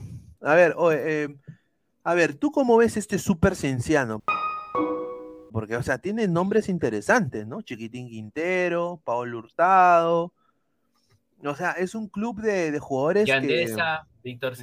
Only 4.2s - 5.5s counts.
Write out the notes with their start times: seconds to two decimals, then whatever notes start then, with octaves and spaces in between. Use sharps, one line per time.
4.28 D#6
4.75 D#4 F#4 B4 C#6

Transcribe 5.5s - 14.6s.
Porque, o sea, tiene nombres interesantes, ¿no? Chiquitín Quintero, Paolo Hurtado. O sea, es un club de, de jugadores Yandesa, Víctor que.